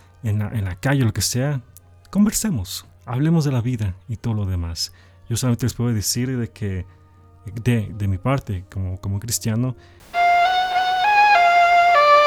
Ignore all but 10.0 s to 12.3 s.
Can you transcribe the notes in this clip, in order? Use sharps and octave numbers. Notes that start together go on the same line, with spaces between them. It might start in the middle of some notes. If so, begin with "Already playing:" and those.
F5
F#5
F#5
G#5
F5
D5